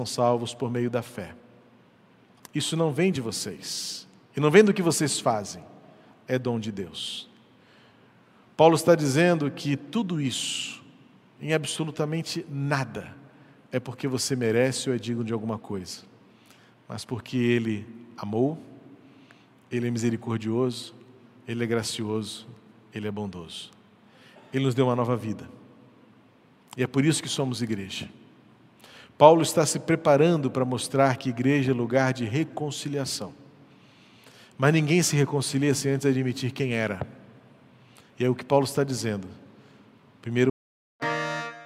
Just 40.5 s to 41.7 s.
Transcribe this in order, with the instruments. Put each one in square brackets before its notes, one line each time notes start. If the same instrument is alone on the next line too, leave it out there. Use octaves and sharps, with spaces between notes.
[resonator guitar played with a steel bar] D#3 [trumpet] A#3 [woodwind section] D5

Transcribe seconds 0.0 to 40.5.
salvos por meio da fé. Isso não vem de vocês, e não vem do que vocês fazem, é dom de Deus. Paulo está dizendo que tudo isso em absolutamente nada, é porque você merece ou é digno de alguma coisa, mas porque Ele amou, Ele é misericordioso, Ele é gracioso, Ele é bondoso. Ele nos deu uma nova vida. E é por isso que somos igreja. Paulo está se preparando para mostrar que igreja é lugar de reconciliação. Mas ninguém se reconcilia sem antes admitir quem era. E é o que Paulo está dizendo. Primeiro